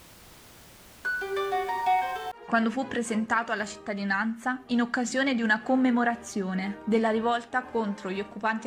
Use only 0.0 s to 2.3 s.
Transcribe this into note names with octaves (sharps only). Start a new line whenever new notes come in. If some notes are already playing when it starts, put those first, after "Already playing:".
F#6
G4
D5
F#4
A#5
F#4
C5
A4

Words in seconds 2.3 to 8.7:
quando fu presentato alla cittadinanza in occasione di una commemorazione della rivolta contro gli occupanti